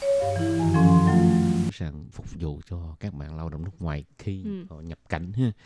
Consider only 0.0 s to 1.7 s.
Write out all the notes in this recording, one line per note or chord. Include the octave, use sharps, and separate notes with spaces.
C#5
G2 F5
E3 E4
F#2 D#3 G#5
F3 C#4 A4 C6
F3 F#3 A3 F4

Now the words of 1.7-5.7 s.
sàng phục vụ cho các bạn lao động nước ngoài khi Ừ. họ nhập cảnh ha.